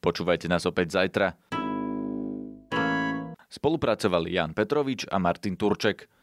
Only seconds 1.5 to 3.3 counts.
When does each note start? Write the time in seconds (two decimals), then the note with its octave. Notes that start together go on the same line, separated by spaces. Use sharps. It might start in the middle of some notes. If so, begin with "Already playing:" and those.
1.52 G#1 E4
2.72 A1 E3 A#3 C#5 B5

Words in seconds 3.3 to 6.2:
Spolupracovali Jan Petrovič a Martin Turček.